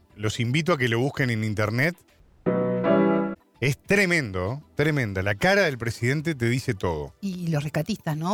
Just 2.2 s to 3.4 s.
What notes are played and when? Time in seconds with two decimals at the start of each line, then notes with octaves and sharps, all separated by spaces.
2.46 B2 F#3 B3
2.83 E3 G3 C#4 E4 B4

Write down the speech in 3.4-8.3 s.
Es tremendo, tremenda. La cara del presidente te dice todo. y los rescatistas, ¿no?